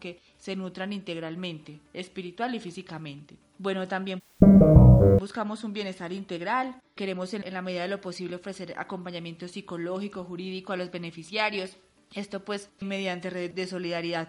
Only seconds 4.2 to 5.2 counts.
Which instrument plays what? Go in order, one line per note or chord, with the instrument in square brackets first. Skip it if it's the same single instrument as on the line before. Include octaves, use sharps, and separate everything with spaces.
[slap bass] G3
D#3
B1
G2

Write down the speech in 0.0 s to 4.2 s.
que se nutran integralmente, espiritual y físicamente. Bueno, también